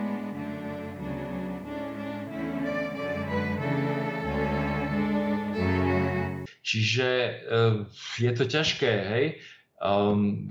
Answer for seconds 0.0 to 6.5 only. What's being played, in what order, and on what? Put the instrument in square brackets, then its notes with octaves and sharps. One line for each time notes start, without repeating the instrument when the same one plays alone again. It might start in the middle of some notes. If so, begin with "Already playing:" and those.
Already playing: [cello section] A2 G#3 B3 D4
F#2 D3 A3 D4
D2 C#3 F#3 B3 D4
A2 G#3 C#4 D4
D4
E2 D3 A3 C#4 E4
D5
F#2 D3 G#3 D5
B4
C#3 E3 A3 D4 A4
D2 D3 G#3 C#4
G#2 G#3 D4
F#2 C#3 F#3 A3 C#4 A4
F#4